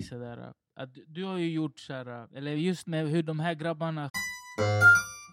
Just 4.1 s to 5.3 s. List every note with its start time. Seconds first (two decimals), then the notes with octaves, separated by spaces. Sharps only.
4.15 B5
4.58 G#2
4.81 F5
4.95 D6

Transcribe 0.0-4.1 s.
Sådär, att du, du har ju gjort sådär, eller just med hur de här grabbarna